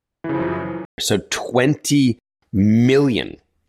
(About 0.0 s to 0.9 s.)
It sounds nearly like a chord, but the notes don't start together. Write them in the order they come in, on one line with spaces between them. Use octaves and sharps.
E3 C#3 F3 F#2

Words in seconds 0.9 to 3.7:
So 20 million